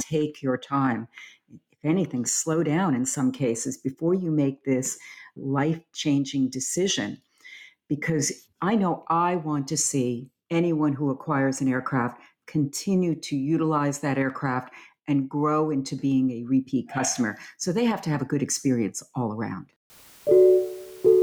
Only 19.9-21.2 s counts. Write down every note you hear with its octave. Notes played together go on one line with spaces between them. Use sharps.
F#4 A4 D5
F#4 A4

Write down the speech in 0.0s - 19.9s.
Take your time. If anything, slow down in some cases before you make this life changing decision. Because I know I want to see anyone who acquires an aircraft continue to utilize that aircraft and grow into being a repeat customer. So they have to have a good experience all around.